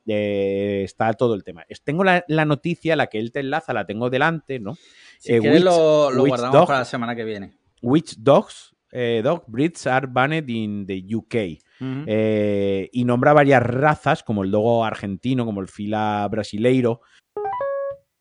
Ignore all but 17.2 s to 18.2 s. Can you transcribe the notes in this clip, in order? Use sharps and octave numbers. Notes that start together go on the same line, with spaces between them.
G#4
G5
B5
C#5